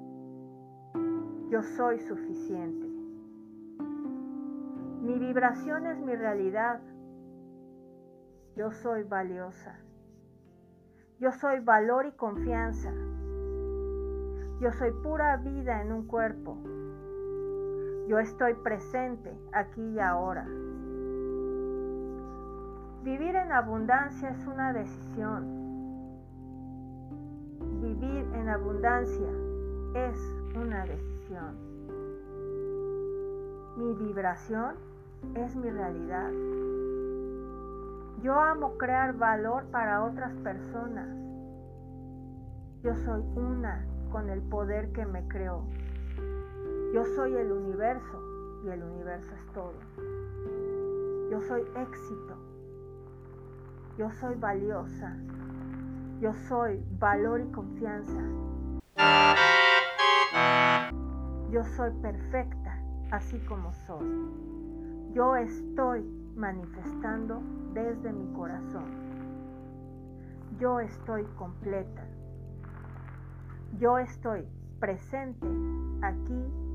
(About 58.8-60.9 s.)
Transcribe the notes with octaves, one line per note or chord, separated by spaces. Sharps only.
D#2 G3 D4 A5 F6
F#4 G4 C5 F5 A#5 B5
G4 G#4 C#5 C6 G#6
B2 E3 F#5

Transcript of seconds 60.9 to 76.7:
Yo soy perfecta así como soy. Yo estoy manifestando desde mi corazón. Yo estoy completa. Yo estoy presente aquí